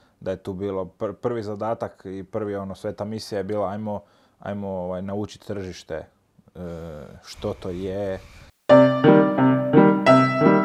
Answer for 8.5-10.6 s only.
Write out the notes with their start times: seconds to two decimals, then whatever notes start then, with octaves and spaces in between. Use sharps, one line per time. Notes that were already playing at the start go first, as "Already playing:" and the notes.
8.69 C3 D5
9.04 D#3 G3
9.38 C3
9.73 D#3 G3
10.06 C3 E5
10.41 D#3 G3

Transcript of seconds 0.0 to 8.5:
da je tu bilo prvi zadatak i prvi ono, sveta misija je bila ajmo ajmo ovaj, naučiti tržište, e, što to je,